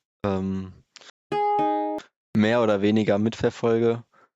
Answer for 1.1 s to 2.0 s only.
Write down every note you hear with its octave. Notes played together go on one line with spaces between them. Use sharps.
G#4
D#4